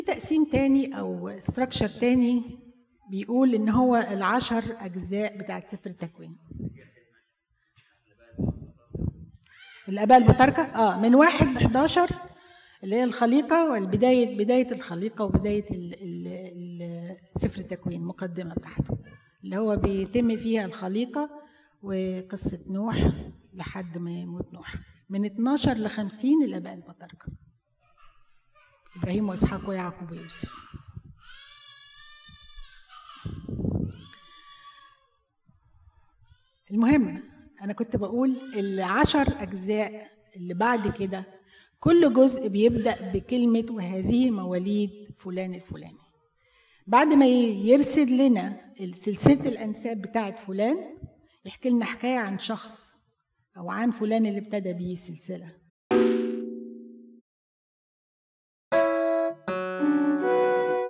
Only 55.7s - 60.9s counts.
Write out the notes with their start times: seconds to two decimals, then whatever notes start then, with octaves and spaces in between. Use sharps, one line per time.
55.91 A#3 C4 D#4 F#4 G4 B4
58.72 C#4 E4
59.48 F#3
59.81 C#4 D4
60.22 F#4 B4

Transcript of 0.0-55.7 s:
تقسيم تاني أو استراكشر تاني بيقول إن هو العشر أجزاء بتاعت سفر التكوين. الاباء البطاركه آه من واحد ل 11 اللي هي الخليقة والبداية بداية الخليقة وبداية ال- ال- ال- سفر التكوين المقدمه بتاعته اللي هو بيتم فيها الخليقة وقصة نوح لحد ما يموت نوح من 12 ل 50 الآباء البطاركه إبراهيم وإسحاق ويعقوب ويوسف. المهم أنا كنت بقول العشر أجزاء اللي بعد كده كل جزء بيبدأ بكلمة وهذه مواليد فلان الفلاني. بعد ما يرسل لنا سلسلة الأنساب بتاعت فلان يحكي لنا حكاية عن شخص أو عن فلان اللي ابتدى بيه السلسلة.